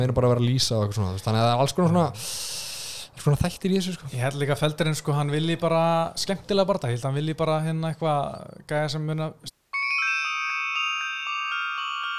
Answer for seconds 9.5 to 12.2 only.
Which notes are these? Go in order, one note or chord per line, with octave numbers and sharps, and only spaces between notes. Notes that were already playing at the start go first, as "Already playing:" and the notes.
C#6 C#7
D7
D#7
E6 G6
E7
D#6
G6
D#6 F7
G6
D6
F6
C#6 F#7
F6